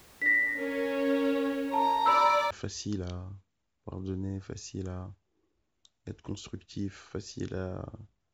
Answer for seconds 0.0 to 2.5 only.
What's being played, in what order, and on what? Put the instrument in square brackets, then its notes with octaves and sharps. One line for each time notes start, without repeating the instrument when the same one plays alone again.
[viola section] D4 [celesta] A#6 B6
[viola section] C#4 A#4 C#5
[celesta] A5 [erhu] A#5
[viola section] D5 [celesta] B5 E6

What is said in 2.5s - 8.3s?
facile à pardonner, facile à être constructif, facile à